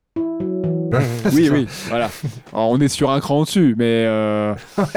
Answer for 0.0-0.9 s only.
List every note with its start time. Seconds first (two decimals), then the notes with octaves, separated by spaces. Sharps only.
0.16 E4
0.40 F#3
0.64 E3